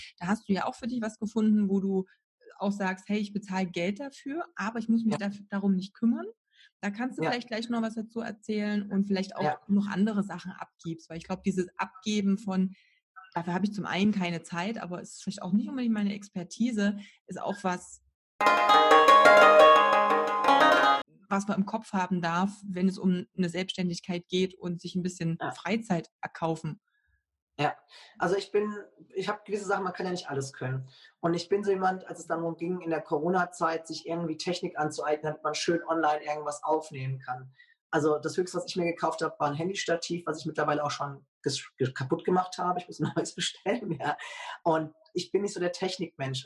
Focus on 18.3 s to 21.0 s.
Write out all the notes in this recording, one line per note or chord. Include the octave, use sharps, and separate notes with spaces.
G#3
F4
G#3
D#3 G#4
D#3 C#5
G#3 C#5
G#3 F5
F5
D#3 D#5
D#3 C#5
G#3
G#3
D#3
G#3
F3 C#4
C#3 D#4
F4
C#3
G#4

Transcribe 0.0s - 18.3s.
Da hast du ja auch für dich was gefunden, wo du auch sagst, hey, ich bezahle Geld dafür, aber ich muss mich ja. dafür, darum nicht kümmern. Da kannst du ja. vielleicht gleich noch was dazu erzählen und vielleicht auch ja. noch andere Sachen abgibst, weil ich glaube, dieses Abgeben von, dafür habe ich zum einen keine Zeit, aber es ist vielleicht auch nicht unbedingt meine Expertise, ist auch was,